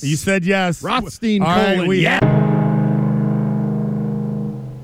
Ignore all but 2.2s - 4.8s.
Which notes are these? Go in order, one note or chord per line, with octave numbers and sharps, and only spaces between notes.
C3 D#3 G#3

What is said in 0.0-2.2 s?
You said yes. Rothstein All right, we yes.